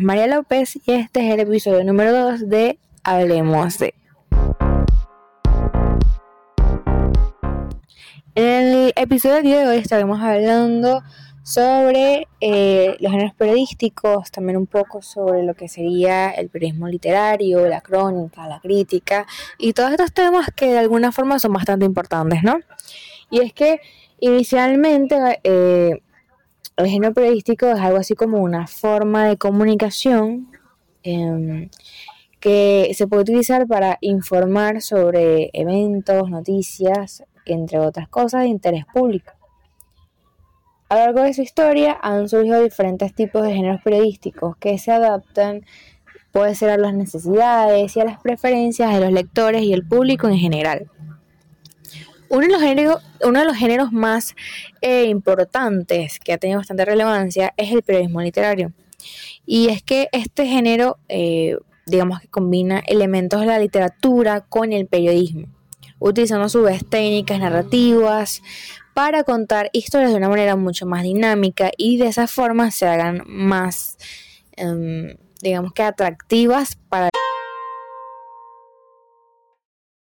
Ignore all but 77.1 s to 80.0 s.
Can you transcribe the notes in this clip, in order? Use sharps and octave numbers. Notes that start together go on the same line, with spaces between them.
A#4 C5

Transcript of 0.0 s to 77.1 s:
es María López y este es el episodio número 2 de Hablemos de. En el episodio de hoy estaremos hablando sobre eh, los géneros periodísticos, también un poco sobre lo que sería el periodismo literario, la crónica, la crítica y todos estos temas que de alguna forma son bastante importantes, ¿no? Y es que inicialmente eh, el género periodístico es algo así como una forma de comunicación em, que se puede utilizar para informar sobre eventos, noticias, entre otras cosas de interés público. A lo largo de su historia han surgido diferentes tipos de géneros periodísticos que se adaptan, puede ser a las necesidades y a las preferencias de los lectores y el público en general. Uno de los géneros, uno de los géneros más eh, importantes que ha tenido bastante relevancia es el periodismo literario. Y es que este género, eh, digamos que combina elementos de la literatura con el periodismo, utilizando a su vez técnicas narrativas, para contar historias de una manera mucho más dinámica y de esa forma se hagan más, em, digamos que atractivas para